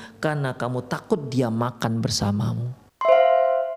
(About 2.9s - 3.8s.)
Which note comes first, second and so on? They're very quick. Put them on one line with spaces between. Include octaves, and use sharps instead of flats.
C6 E5 C5 F5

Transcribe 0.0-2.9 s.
karena kamu takut dia makan bersamamu.